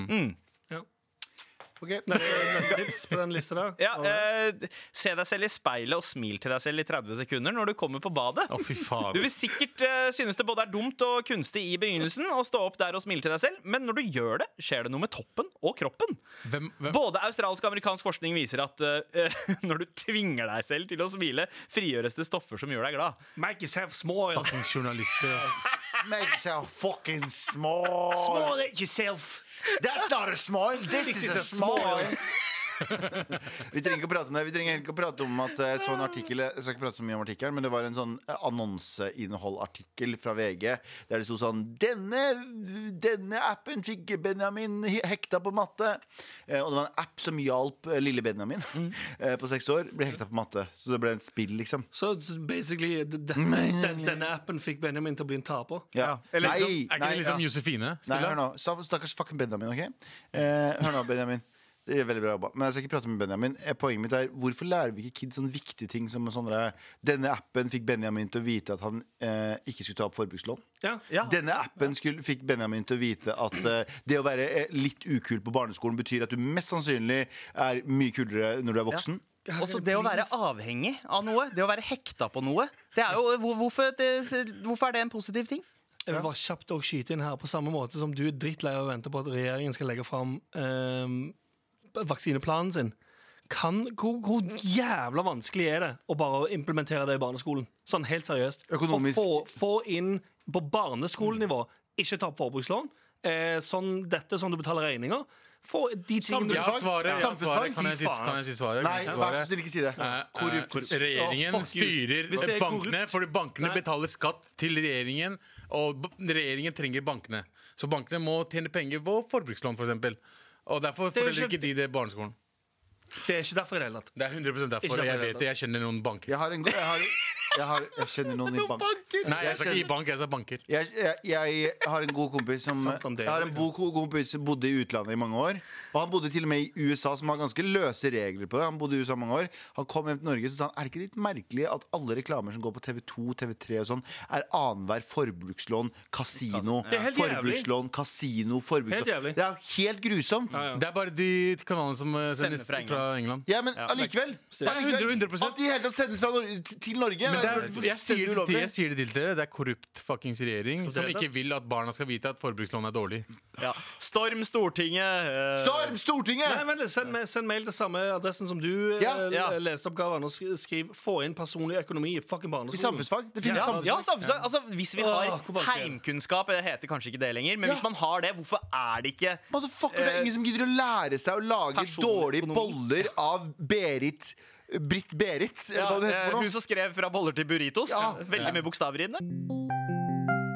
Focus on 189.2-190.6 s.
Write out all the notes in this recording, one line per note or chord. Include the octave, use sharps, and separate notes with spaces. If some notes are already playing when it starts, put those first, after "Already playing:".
Already playing: F3
C3
C4
C3 G5
F3
C3
G3 F5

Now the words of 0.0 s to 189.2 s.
Ok. Neste, neste tips på den lista. Ja, eh, Se deg selv i speilet og smil til deg selv i 30 sekunder når du kommer på badet. Oh, fy Du vil sikkert eh, synes det både er dumt og kunstig i begynnelsen å stå opp der og smile til deg selv, men når du gjør det, skjer det noe med toppen og kroppen. Hvem, hvem? Både australsk og amerikansk forskning viser at eh, når du tvinger deg selv til å smile, frigjøres det stoffer som gjør deg glad. Make yourself small. Fucking journalister. Make yourself fucking small. Small it yourself. That's not a smile. This, This is, a small. Vi trenger ikke å prate om det Vi trenger ikke å prate om at jeg så en artikkel Jeg skal ikke prate så mye om artikkelen, men det var en sånn eh, annonseinnholdartikkel fra VG der det sto sånn Denne, denne appen fikk Benjamin hekta på matte. Eh, Og det var en app som hjalp eh, lille Benjamin mm. på seks år. Ble hekta på matte. Så det ble et spill, liksom. Så basically d- d- den, Denne appen fikk Benjamin til å bli en taper. Ja. eller nei, liksom- Er ikke det liksom ja. Josefine? Nei, hør nå. Stakkars fucking Benjamin, OK? Eh, hør nå, Benjamin. Det er veldig bra jobba. Men jeg skal ikke prate med Benjamin. Poenget mitt er hvorfor lærer vi ikke kids sånne viktige ting som sånne, Denne appen fikk Benjamin til å vite at han eh, ikke skulle ta opp forbrukslån. Ja. Ja. Denne appen skulle, fikk Benjamin til å vite at eh, det å være eh, litt ukul på barneskolen betyr at du mest sannsynlig er mye kulere når du er voksen. Også det å være avhengig av noe, det å være hekta på noe, det er jo, hvorfor, det, hvorfor er det en positiv ting? Jeg vil bare kjapt og skyte inn her På samme måte som du er drittlei av å vente på at regjeringen skal legge fram eh, vaksineplanen sin. Kan, hvor, hvor jævla vanskelig er det å bare implementere det i barneskolen? Sånn helt seriøst. Økonomisk. Å få, få inn på barneskolenivå, ikke ta opp forbrukslån. Eh, sånn dette, som du betaler regninger. Få de tingene Ja, svaret. Ja, svaret. Kan, jeg si, kan jeg si svaret? Nei, vær så snill, ikke si det. Eh, Korrupt. eh, Regjeringen Oh, styrer er bankene, korrupt- fordi bankene Nei. betaler skatt til regjeringen. Og regjeringen trenger bankene. Så bankene må tjene penger på forbrukslån, f.eks. Og derfor Det er jo forteller ikke- ikke de det i barneskolen. Det er ikke derfor i det hele tatt. Det er 100 derfor. Ikke og Jeg vet det, jeg kjenner noen banker. Jeg har en go- jeg, har, jeg, har, jeg kjenner noen i bank. Nei, jeg sa ikke i bank, jeg sa banker. Jeg, jeg, jeg har en god kompis som Jeg har en liksom. god kompis som bodde i utlandet i mange år. Og han bodde til og med i USA, som har ganske løse regler på det. Han bodde i USA mange år Han kom hjem til Norge så sa han Er det ikke litt merkelig at alle reklamer som går på TV2, TV3 og sånn, er annenhver forbrukslån, kasino, forbrukslån, kasino, Helt forbrukslån. Det er helt grusomt. Ja, ja. Det er bare de kanalene som eh, sendes fra England. Ja, men Ja, allikevel. det er allikevel, 100%. At de i hele tatt sendes fra Nor til Norge. Men er, jeg, sier det, til- jeg sier det til dere, det er korrupt fuckings regjering som ikke vil at barna skal vite at forbrukslån er dårlig. Ja. Storm Stortinget. eh, Storm Stortinget! Nei, vent litt, send, send mail til samme adressen som du Ja, eh, ja. leste oppgaven, og sk- skriv 'få inn personlig økonomi i fucking I barneskolen'. samfunnsfag. Det finnes Ja, samfunnsfag. ja, samfunnsfag. Altså, hvis vi har Åh, hvor vanskelig. heimkunnskap, det heter kanskje ikke det lenger, men Ja. hvis man har det, hvorfor er det ikke Motherfucker, det er Eh, ingen som gidder å lære seg å lage personlig dårlige økonomi. boller av Berit Britt-Berit, ja, hva det heter eh, Hun som skrev 'Fra boller til burritos'? Ja. Veldig mye bokstaver i den.